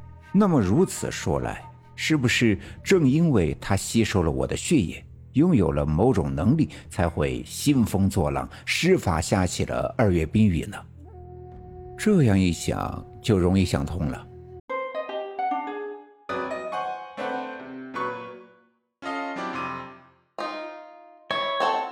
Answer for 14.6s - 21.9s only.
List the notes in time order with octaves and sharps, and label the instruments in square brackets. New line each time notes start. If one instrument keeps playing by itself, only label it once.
[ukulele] C5
D#5
G4
F#5
D4
G#4
[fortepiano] C2 F#3 B4 D5 D#6
D#5
C5 F#5 G#5 C#6
A3 C4 D4 B4 C5 F#5
C3
A#2 F#3 B4 C#6
[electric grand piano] C#4 F4 A4 D#5 F5
F#3 C4 D4 E4 G4 D5
F2 C3 C6 D6 D#7
[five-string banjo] D#4 F4
[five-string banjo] E4 [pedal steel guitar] C#5
[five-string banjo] C4 A4 F#5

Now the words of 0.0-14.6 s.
那么如此说来，是不是正因为他吸收了我的血液，拥有了某种能力，才会兴风作浪，施法下起了二月冰雨呢？这样一想，就容易想通了。